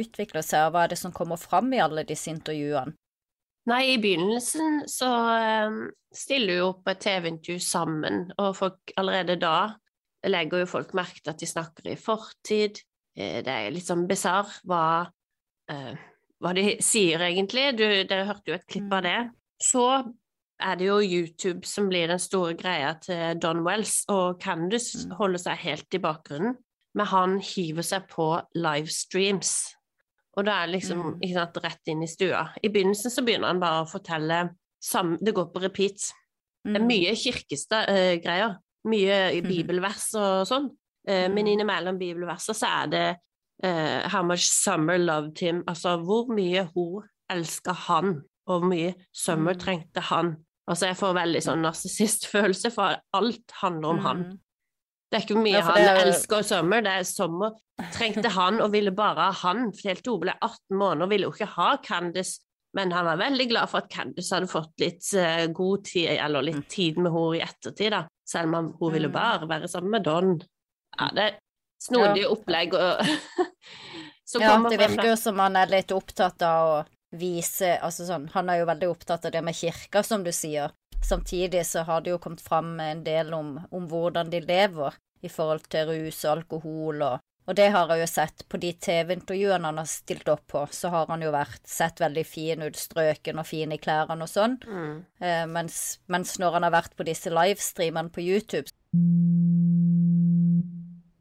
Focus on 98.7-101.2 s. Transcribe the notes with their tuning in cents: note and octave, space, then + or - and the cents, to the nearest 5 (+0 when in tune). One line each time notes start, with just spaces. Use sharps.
F3 -30